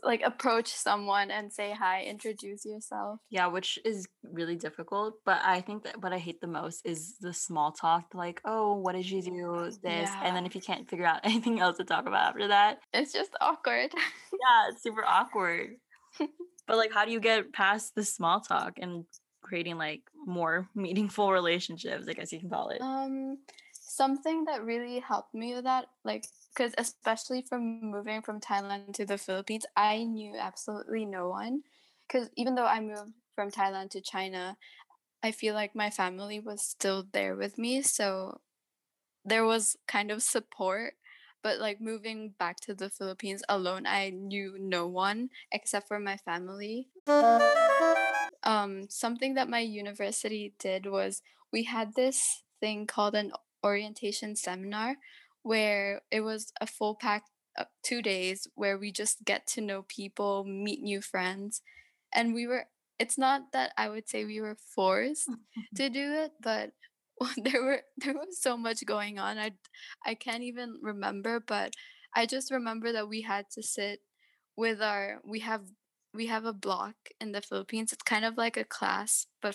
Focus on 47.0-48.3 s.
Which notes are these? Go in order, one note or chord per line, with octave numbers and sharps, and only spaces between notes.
D4
A#3
D5
E5
C#5
E4
G5
G#5